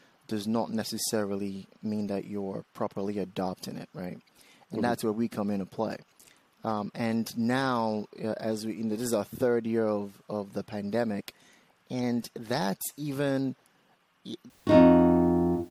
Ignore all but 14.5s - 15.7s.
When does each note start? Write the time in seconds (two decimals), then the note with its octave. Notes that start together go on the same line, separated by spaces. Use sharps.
14.67 F2 D#4 F#4